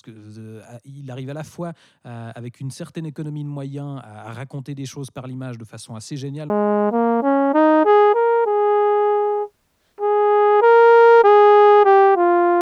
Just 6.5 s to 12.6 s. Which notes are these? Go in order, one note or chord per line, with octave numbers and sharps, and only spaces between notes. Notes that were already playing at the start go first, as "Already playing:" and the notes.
Already playing: G#3
A#3
C#4
D#4
G#4
A#4
G#4
G#4
A#4
G#4
G4
F4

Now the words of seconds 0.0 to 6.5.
que euh, il arrive à la fois à- avec une certaine économie de moyens à, à raconter des choses par l'image de façon assez géniale.